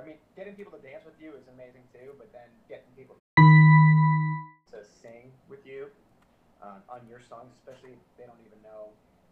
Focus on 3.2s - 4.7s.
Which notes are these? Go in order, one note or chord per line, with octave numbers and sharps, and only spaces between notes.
D#3 B5 B6